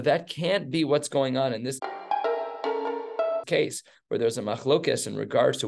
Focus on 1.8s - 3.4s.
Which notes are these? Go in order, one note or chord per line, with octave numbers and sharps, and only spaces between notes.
F#3 G4
G5 G#5
A#4 E5
C#4 A4 A#4
A4 A#4
E5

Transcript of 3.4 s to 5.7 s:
case, where there's a machlokes in regards to